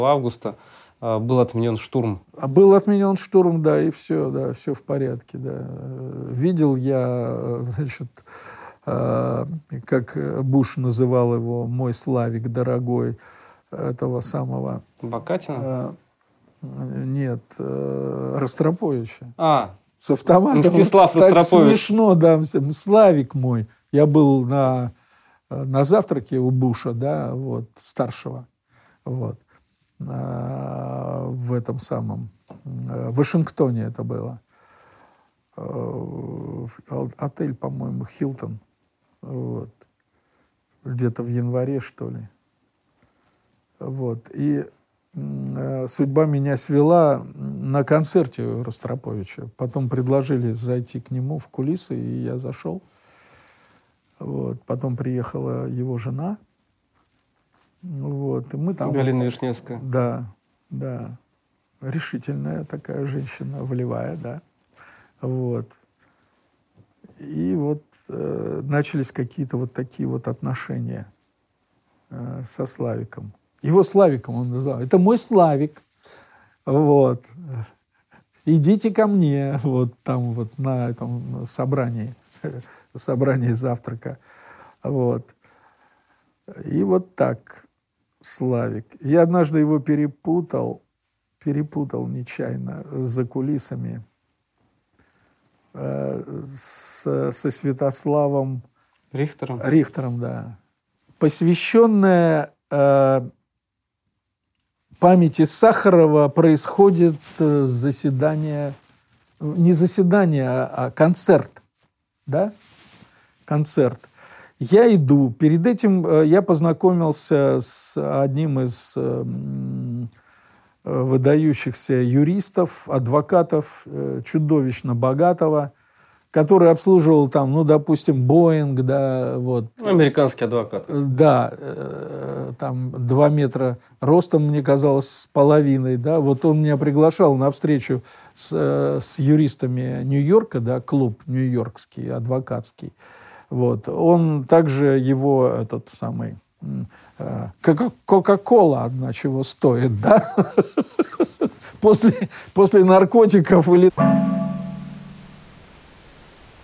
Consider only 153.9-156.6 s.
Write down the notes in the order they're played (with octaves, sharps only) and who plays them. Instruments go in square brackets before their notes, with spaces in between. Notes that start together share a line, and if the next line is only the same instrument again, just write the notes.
[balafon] D3 F#3 G#3 C4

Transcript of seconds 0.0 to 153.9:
августа, а, был отменен штурм. А был отменен штурм, да, и все, да, все в порядке, да. Видел я, значит, а, как Буш называл его, мой Славик дорогой, этого самого... Бакатина? Нет, Ростроповича. А, с автоматом. Мстислав так смешно, да, Славик мой. Я был на, на завтраке у Буша, да, вот, старшего. Вот. Э, в этом самом, э, в Вашингтоне это было. Э, отель, по-моему, Хилтон. Вот. Где-то в январе, что ли. Вот. И судьба меня свела на концерте Ростроповича. Потом предложили зайти к нему в кулисы, и я зашел. Вот. Потом приехала его жена– вот. И мы там... Галина Вишневская. Да, да. Решительная такая женщина, волевая, да. Вот. И вот э, начались какие-то вот такие вот отношения э, со Славиком. Его Славиком он назвал. Это мой Славик. Вот. Идите ко мне, вот там вот на этом собрании, собрании завтрака. Вот. И вот так Славик. Я однажды его перепутал, перепутал нечаянно за кулисами э, с, со Святославом Рихтером. Рихтером, да. Посвященная э, памяти Сахарова происходит э, заседание, не заседание, а, а концерт да, концерт. Я иду. Перед этим э, я познакомился с одним из э, выдающихся юристов, адвокатов, чудовищно богатого– который обслуживал там, ну, допустим, Боинг, да, вот. Американский адвокат. Да, э, там два метра ростом, мне казалось, с половиной, да, вот он меня приглашал на встречу с, э, с юристами Нью-Йорка, да, клуб нью-йоркский, адвокатский, вот. Он также его, этот самый, э, Кока-кола одна чего стоит, да? после, после наркотиков или